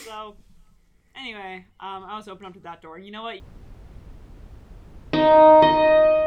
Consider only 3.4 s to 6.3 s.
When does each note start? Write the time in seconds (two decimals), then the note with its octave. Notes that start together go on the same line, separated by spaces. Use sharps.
5.13 D#4
5.62 D#5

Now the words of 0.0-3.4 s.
So anyway, um, I was open up to that door. You know what?